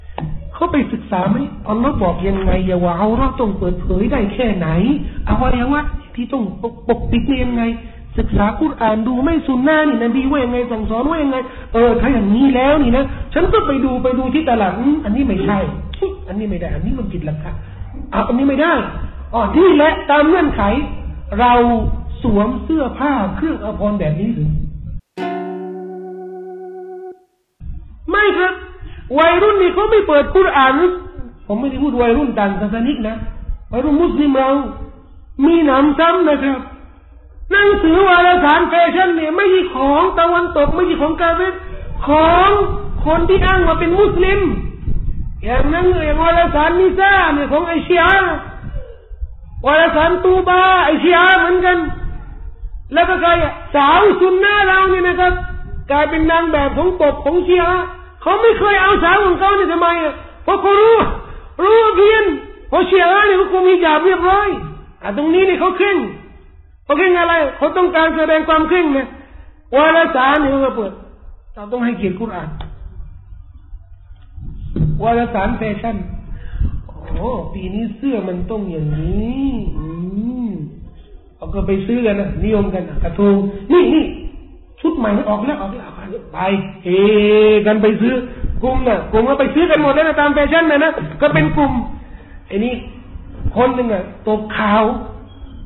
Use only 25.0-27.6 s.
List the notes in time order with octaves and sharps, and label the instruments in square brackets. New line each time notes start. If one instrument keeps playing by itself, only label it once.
[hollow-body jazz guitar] F#3 D4 F4 [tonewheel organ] F#4